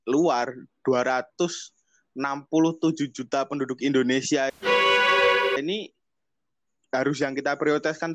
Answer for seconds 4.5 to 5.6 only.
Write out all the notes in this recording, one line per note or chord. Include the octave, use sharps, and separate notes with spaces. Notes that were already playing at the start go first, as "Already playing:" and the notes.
G4 B4 C#5